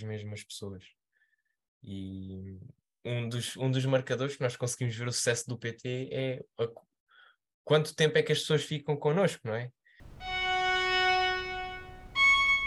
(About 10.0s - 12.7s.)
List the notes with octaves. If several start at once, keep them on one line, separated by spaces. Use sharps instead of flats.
F#4 F#5
C#6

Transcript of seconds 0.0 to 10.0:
mesmas pessoas. E um dos, um dos marcadores que nós conseguimos ver o sucesso do PT é a, quanto tempo é que as pessoas ficam connosco, não é?